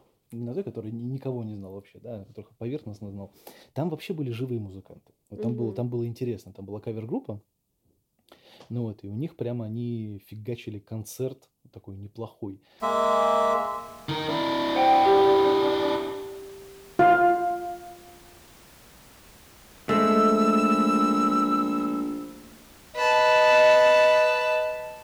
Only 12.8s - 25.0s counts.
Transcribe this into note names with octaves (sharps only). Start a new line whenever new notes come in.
G#3 A#3 E5
D#3 A#4
D4 E4
C5 F#5 G5
G4
F4 F5
A#1 G#3 A3 E6
B4 D#5 A5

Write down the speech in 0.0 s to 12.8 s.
на той, который никого не знал вообще, да, которых поверхностно знал, там вообще были живые музыканты. Вот там, mm-hmm. было, там было интересно, там была кавер-группа, ну вот, и у них прямо они фигачили концерт такой неплохой.